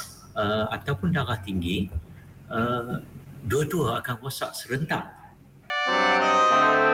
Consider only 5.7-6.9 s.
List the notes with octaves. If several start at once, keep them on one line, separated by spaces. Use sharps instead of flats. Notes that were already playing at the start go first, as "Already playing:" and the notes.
Already playing: D5 F#5
G2 F#3 C4
C5 D#5
D3 A3 C4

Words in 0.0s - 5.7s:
uh, ataupun darah tinggi, uh, dua-dua akan rosak serentak.